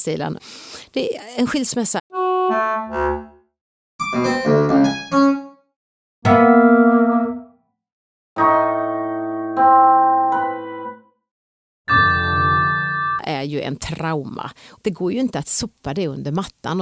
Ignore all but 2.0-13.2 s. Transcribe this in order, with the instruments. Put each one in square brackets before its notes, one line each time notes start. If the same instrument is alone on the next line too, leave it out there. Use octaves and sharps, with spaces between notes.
[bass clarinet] F#4
A3
D2
[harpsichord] D6
B2
C4
D2
C#2
G#5
C#4
[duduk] A#3 [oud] B3 [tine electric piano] A#4 E5 F5
[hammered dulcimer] A2 D#4 C#6
C4
B4
[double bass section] F1 D3 [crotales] D6 G6 A6